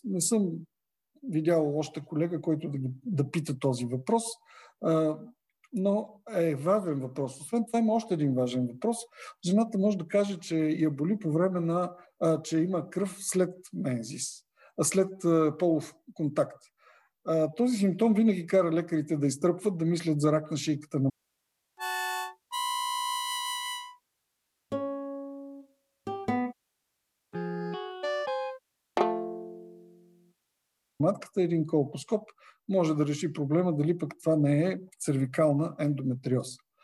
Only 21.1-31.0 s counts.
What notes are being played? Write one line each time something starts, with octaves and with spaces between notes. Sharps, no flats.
F#4 A5
B5 C6
C#4
G4
B3
F3 G#4
F#4
D5
C5 G#5
F3 A3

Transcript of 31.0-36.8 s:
матката. Един колпоскоп може да реши проблема дали пък това не е цервикална ендометриоза.